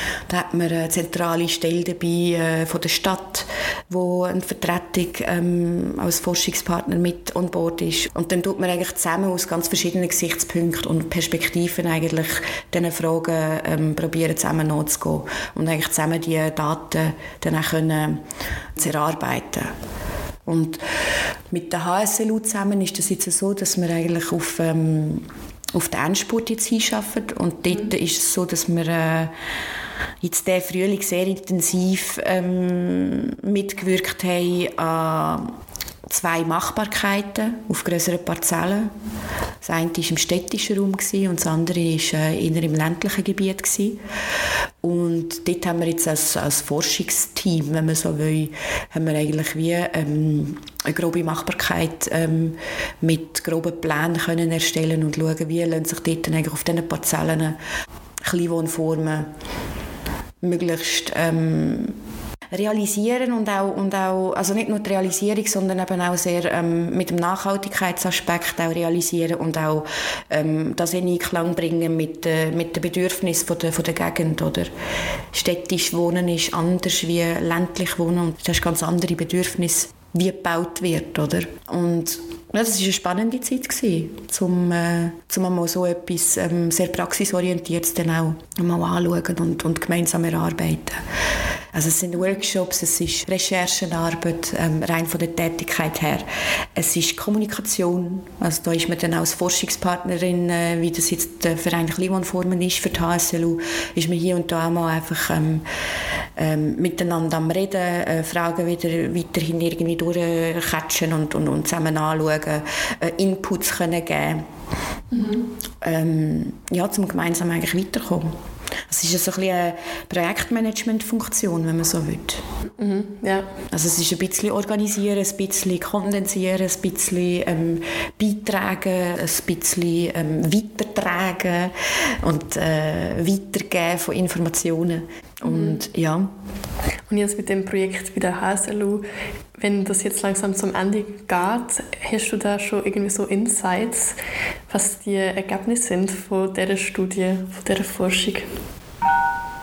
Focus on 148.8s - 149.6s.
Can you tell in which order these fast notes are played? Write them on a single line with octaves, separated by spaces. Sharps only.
A#5 G5 F#6